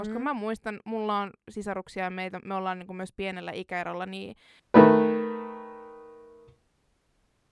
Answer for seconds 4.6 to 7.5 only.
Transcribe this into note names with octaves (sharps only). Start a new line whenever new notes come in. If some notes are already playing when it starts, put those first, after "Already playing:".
D#3 A3 B4